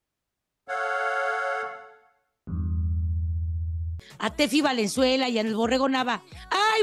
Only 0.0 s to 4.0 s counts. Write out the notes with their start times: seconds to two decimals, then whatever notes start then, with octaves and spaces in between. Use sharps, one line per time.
0.68 A4 C#5 F5 F#5
2.47 E2 G2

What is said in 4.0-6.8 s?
a Tefi Valenzuela y al Borrego Nava, ay,